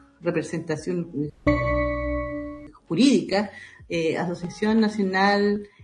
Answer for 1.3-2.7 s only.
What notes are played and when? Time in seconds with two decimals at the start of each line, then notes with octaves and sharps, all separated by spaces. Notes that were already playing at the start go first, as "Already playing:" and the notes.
1.47 B1 D4 D5 C#6 B6 C#7